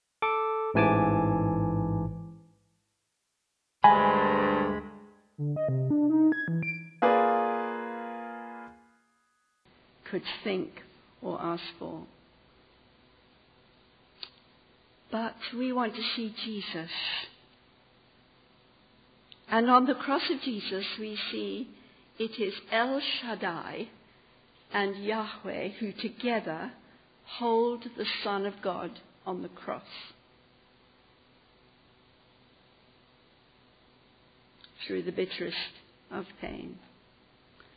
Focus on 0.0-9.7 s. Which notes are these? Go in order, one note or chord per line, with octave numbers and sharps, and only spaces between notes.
A4 D6
A1 G#2 E3 G#5 A5 D6
D2 G2 G#3 G#5 B5
D3
D#5
C3
D4
D#4
G#6
E3
D7
A#3 F4 G#4 B4 D5